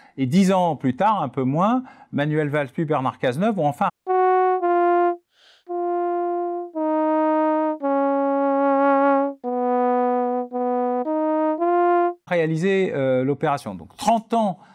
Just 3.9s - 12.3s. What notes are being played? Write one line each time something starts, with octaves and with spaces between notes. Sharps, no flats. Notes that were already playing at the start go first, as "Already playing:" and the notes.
F#4
F4
F4
D#4
C#4
B3
B3
D#4
F4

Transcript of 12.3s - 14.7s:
réalisé euh, l'opération. Donc 30 ans,